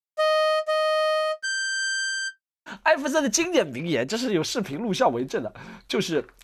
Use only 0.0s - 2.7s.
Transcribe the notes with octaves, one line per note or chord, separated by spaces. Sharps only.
D#5
D#5
G6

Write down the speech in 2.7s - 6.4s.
艾弗森的经典名言，这是有视频录像为证的，就是